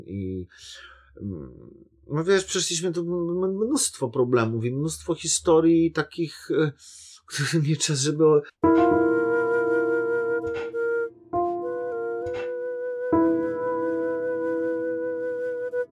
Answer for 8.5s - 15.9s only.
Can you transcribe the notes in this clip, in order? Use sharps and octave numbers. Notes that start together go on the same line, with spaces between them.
E4 A#4
F4
E4
A#4
A#4
F4
B4
A#4
B4
E4
B4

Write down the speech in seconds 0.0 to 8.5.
I mm, no wiesz, przeszliśmy tu mnóstwo problemów i mnóstwo historii takich, e, których nie czas, żeby,